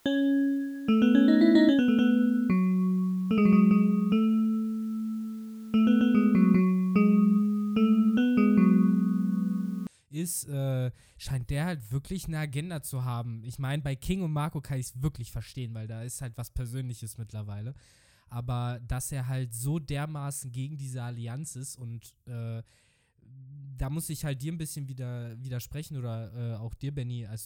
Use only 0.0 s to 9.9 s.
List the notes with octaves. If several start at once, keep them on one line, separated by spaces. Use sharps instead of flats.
C#4
A3
B3
C#4
D#4
E4
D#4
C#4
B3
A3
B3
F#3
A3
G#3
F#3
G#3
G#3
A3
A3
B3
B3
G#3
F#3
F#3
G#3
A3
B3
G#3
F#3